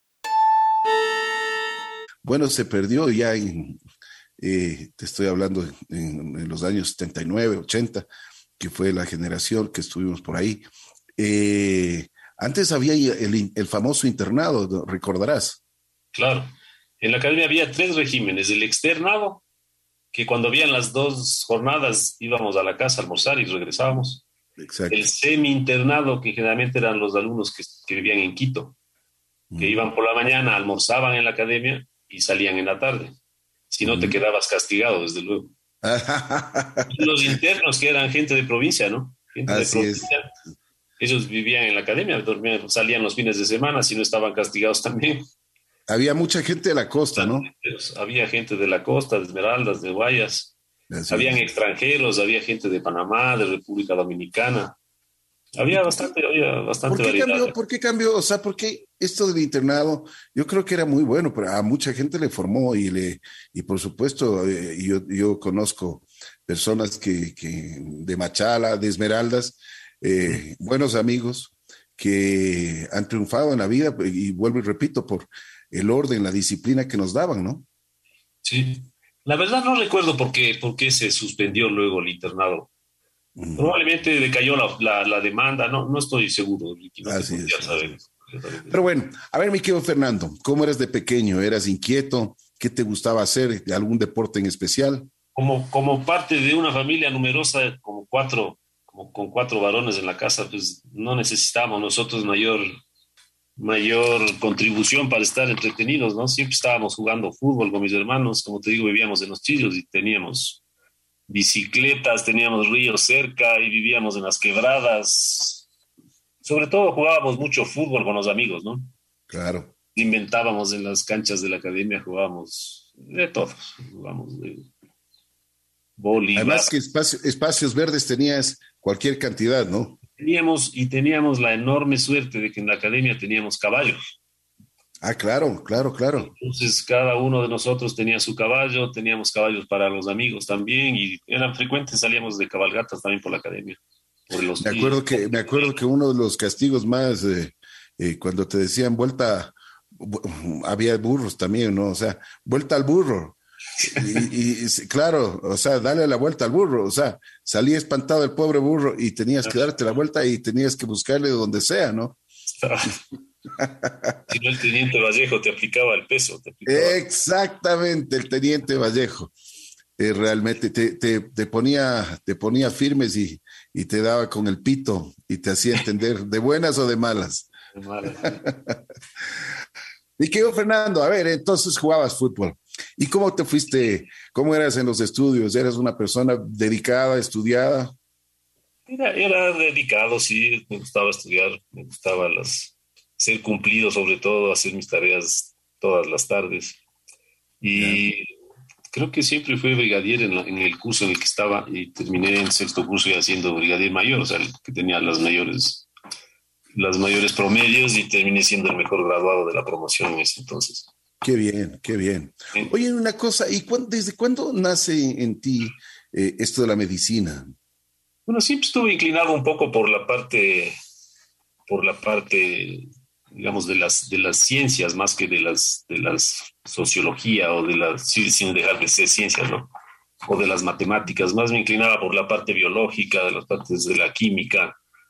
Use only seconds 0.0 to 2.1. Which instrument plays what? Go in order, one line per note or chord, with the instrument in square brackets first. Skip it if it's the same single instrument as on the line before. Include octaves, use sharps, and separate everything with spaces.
[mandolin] A5
[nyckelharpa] A4 A#5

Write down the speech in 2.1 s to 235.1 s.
bueno, se perdió ya en, eh, te estoy hablando en, los años 79, 80, que fue la generación que estuvimos por ahí. Eh, antes había el, famoso internado, recordarás. Claro, en la academia había tres regímenes, el externado, que cuando habían las dos jornadas íbamos a la casa a almorzar y regresábamos. Exacto. El semi-internado, que generalmente eran los alumnos que, vivían en Quito, que iban por la mañana, almorzaban en la academia y salían en la tarde. Si no, te quedabas castigado, desde luego. los internos que eran gente de provincia, ¿no? Gente de provincia. Ellos vivían en la academia, dormían, salían los fines de semana, si no estaban castigados también. Había mucha gente de la costa, ¿no? Había gente de la costa, de Esmeraldas, de Guayas. Habían extranjeros, había gente de Panamá, de República Dominicana. Había bastante, había bastante ¿Por qué Cambió, ¿Por qué cambió? O sea, ¿por qué esto del internado? Yo creo que era muy bueno, pero a mucha gente le formó y le, y por supuesto, eh, yo, yo conozco personas que, que de Machala, de Esmeraldas, eh, buenos amigos que han triunfado en la vida, y vuelvo y repito, por el orden, la disciplina que nos daban, ¿no? Sí. La verdad no recuerdo por qué, por qué se suspendió luego el internado. Probablemente decayó la, la, demanda, no, no estoy seguro. Así es, Pero bueno, a ver, mi querido Fernando, ¿cómo eras de pequeño? ¿Eras inquieto? ¿Qué te gustaba hacer? ¿Algún deporte en especial? Como, como parte de una familia numerosa, como cuatro, como con cuatro varones en la casa, pues no necesitábamos nosotros mayor, mayor contribución para estar entretenidos, ¿no? Siempre estábamos jugando fútbol con mis hermanos, como te digo, vivíamos en los chillos y teníamos bicicletas, teníamos ríos cerca y vivíamos en las quebradas. Sobre todo jugábamos mucho fútbol con los amigos, ¿no? Claro. Inventábamos en las canchas de la academia, jugábamos de todos, jugábamos de Además que espacios verdes tenías cualquier cantidad, ¿no? Teníamos y teníamos la enorme suerte de que en la academia teníamos caballos. Ah, claro, claro, claro. Entonces cada uno de nosotros tenía su caballo, teníamos caballos para los amigos también y eran frecuentes, salíamos de cabalgatas también por la academia. me acuerdo que me acuerdo que uno de los castigos más eh, eh, cuando te decían vuelta había burros también, ¿no? O sea, vuelta al burro. Y, y, claro, o sea, dale la vuelta al burro, o sea, salía espantado el pobre burro y tenías que darte la vuelta y tenías que buscarle donde sea, ¿no? si no, el teniente Vallejo te aplicaba el peso. Exactamente, el teniente Vallejo. Eh, realmente te, te, te, ponía, te ponía firmes y, y, te daba con el pito y te hacía entender de buenas o de malas. De malas. y qué Fernando, a ver, entonces jugabas fútbol. ¿Y cómo te fuiste? ¿Cómo eras en los estudios? ¿Eras una persona dedicada, estudiada? Era, era dedicado, sí, me gustaba estudiar, me gustaba las, ser cumplido, sobre todo hacer mis tareas todas las tardes. Y creo que siempre fui brigadier en, el curso en el que estaba y terminé en sexto curso ya siendo brigadier mayor, o sea, el que tenía las mayores las mayores promedios y terminé siendo el mejor graduado de la promoción en ese entonces. Qué bien, qué bien. Oye, una cosa, ¿y desde cuándo nace en ti eh, esto de la medicina? Bueno, siempre estuve inclinado un poco por la parte, por la parte, digamos, de las, de las ciencias más que de las, de las sociología o de las, sin dejar de ser ciencias, ¿no? O de las matemáticas. Más me inclinaba por la parte biológica, de las partes de la química.